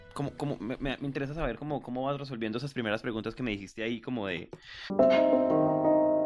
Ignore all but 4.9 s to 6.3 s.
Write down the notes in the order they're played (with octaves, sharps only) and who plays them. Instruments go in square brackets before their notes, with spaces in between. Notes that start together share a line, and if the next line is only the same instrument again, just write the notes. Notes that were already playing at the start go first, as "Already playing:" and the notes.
Already playing: [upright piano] G3
[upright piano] C4 [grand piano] E5
[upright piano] D#4
C4
D#3
D#4
D#4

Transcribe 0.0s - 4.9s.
Cómo, me, me, interesa saber cómo, cómo vas resolviendo esas primeras preguntas que me dijiste ahí, como de.